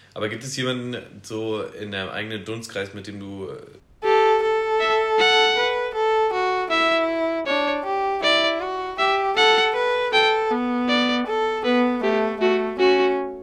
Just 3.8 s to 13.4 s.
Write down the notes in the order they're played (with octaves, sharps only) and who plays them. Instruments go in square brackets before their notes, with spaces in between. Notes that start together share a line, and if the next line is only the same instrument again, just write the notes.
[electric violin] G4 [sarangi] A4
[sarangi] A4
[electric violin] E5
F#5
[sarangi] B4
A4
F#4
[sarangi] E4 [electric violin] E5
[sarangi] D4 [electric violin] C#5
[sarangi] G4
[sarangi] E4 [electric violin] D5
[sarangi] F#4
[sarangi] G4 [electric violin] E5
[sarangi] A4 [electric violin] F#5
[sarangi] B4
[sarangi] A4 [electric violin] G5
[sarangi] B3
[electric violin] D5
[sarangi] A4
[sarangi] B3 [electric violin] B4
[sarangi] A3 [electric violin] G4
[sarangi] A3 [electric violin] F#4
[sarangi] C#4 [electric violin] F#4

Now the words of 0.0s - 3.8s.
Aber gibt es jemanden so in deinem eigenen Dunstkreis, mit dem du äh,